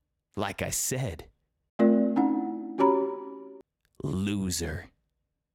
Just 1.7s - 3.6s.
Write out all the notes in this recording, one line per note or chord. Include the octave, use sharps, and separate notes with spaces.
A3 C4 F4 A#4 D5
C#4 D#4 E4 F#5
C#4 F#4 G4 C#5 A#5 B5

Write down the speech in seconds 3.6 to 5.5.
loser.